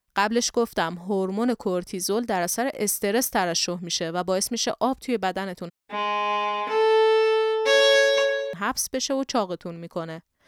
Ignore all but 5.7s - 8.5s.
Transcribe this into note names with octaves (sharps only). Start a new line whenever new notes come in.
G#3
A4
C#5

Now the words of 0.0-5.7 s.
قبلش گفتم هورمون کورتیزول در اثر استرس ترشح میشه و باعث میشه آب توی بدنتون